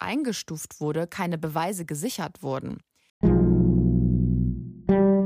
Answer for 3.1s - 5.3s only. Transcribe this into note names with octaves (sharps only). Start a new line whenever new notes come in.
B1 F3 G#3
G3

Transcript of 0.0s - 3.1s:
eingestuft wurde, keine Beweise gesichert wurden.